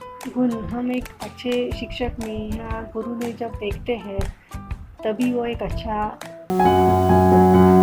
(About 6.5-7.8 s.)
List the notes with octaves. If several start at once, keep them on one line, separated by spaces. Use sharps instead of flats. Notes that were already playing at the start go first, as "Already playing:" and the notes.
Already playing: F#3
G#5
F#2 F#5
F#2
F#2 G#5
F#3
F#2 F#5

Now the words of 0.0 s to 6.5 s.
गुण हम एक अच्छे शिक्षक में या गुरु में जब देखते हैं, तभी वो एक अच्छा